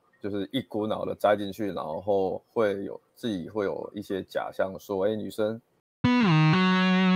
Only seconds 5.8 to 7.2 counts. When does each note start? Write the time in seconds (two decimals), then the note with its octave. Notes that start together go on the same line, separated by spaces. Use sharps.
6.05 B3
6.29 D#3
6.53 F#3